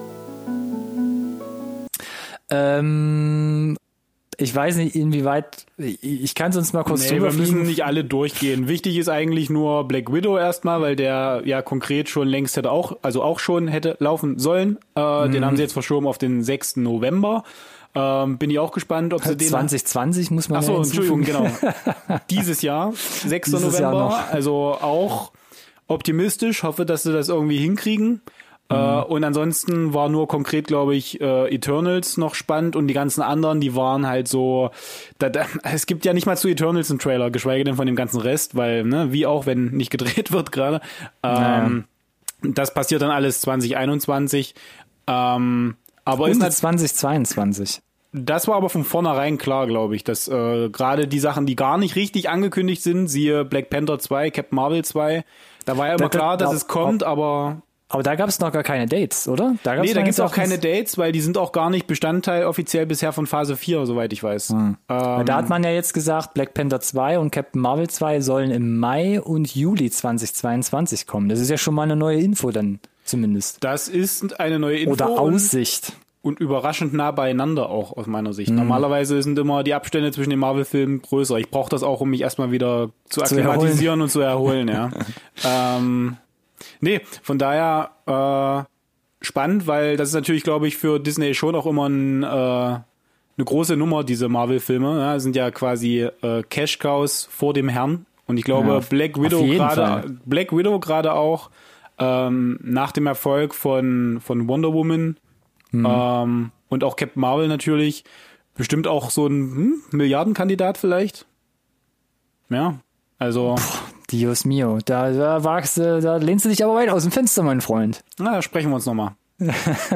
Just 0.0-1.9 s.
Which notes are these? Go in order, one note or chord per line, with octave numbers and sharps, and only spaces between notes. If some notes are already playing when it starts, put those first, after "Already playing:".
Already playing: A2 E3 F#4 B4
E5
C#4
B3
A3
B3
E4
C#5
C#4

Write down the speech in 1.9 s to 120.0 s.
Ähm, ich weiß nicht, inwieweit, ich, kann es uns mal kurz Nee, wir müssen nicht alle durchgehen. Wichtig ist eigentlich nur Black Widow erstmal, weil der ja konkret schon längst hätte auch, also auch schon hätte laufen sollen. Äh, Den haben sie jetzt verschoben auf den 6. November. Ähm, bin ich auch gespannt, ob sie den 2020 muss man Ach so, ja Entschuldigung, genau. Dieses Jahr, 6. Dieses Jahr November. noch. Also auch optimistisch. Hoffe, dass sie das irgendwie hinkriegen. Äh, Mhm. und ansonsten war nur konkret, glaube ich, äh, Eternals noch spannend und die ganzen anderen, die waren halt so. Da, da, es gibt ja nicht mal zu Eternals einen Trailer, geschweige denn von dem ganzen Rest, weil, ne, wie auch, wenn nicht gedreht wird gerade. Ähm, Das passiert dann alles 2021. Ähm, aber ist Und nat- 2022. das war aber von vornherein klar, glaube ich, dass äh, gerade die Sachen, die gar nicht richtig angekündigt sind, siehe Black Panther 2, Captain Marvel 2, da war ja immer Da- klar, dass da- es kommt, aber Aber da gab es noch gar keine Dates, oder? Da gab's nee, da meines gibt's auch keine Dates, weil die sind auch gar nicht Bestandteil offiziell bisher von Phase 4, soweit ich weiß. Ähm, Da hat man ja jetzt gesagt, Black Panther 2 und Captain Marvel 2 sollen im Mai und Juli 2022 kommen. Das ist ja schon mal eine neue Info dann zumindest. das ist eine neue Info Oder und, Aussicht. und überraschend nah beieinander auch aus meiner Sicht. Mhm. Normalerweise sind immer die Abstände zwischen den Marvel-Filmen größer. Ich brauche das auch, um mich erstmal wieder zu Zu akklimatisieren und zu erholen, ja. ähm, nee, von daher äh, spannend, weil das ist natürlich, glaube ich, für Disney schon auch immer ein, äh, eine große Nummer, diese Marvel-Filme. Ja, sind ja quasi äh, Cash-Cows vor dem Herrn. Und ich glaube, Ja, Black Widow gerade. Black Widow gerade auch ähm, nach dem Erfolg von, von Wonder Woman Mhm. ähm, und auch Captain Marvel natürlich. Bestimmt auch so ein hm, Milliardenkandidat vielleicht. Ja, also, Dios mio. Da, da wagst du, da lehnst du dich aber weit aus dem Fenster, mein Freund. na, da sprechen wir uns nochmal.